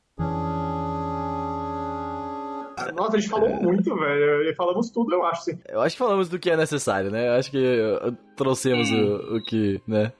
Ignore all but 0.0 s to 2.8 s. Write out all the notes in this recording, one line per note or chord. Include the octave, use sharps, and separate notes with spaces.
F2 E3 C#4 D4 G#4